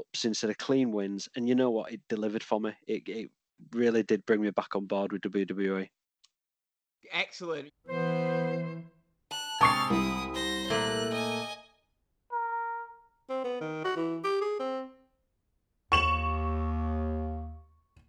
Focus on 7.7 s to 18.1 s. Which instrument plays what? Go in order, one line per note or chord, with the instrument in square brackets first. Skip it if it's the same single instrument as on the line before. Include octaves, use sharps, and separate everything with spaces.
[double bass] E3 [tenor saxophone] B3 [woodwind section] C5
[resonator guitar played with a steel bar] A5 [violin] F#6
[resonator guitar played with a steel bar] C3 G#3 [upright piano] A5 C#6 C7 [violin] F6 A6
[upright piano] C2 [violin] E4 D#6
[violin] C5 A#6
[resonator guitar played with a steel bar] A#2 A3 A#3 [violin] F#6
[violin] D#5 G#5
[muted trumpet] A#4
[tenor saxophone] C4
B3
D#3
F#4
E3
G4
G#4
C4
[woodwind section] D#2 [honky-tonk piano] C#6 E7 F#7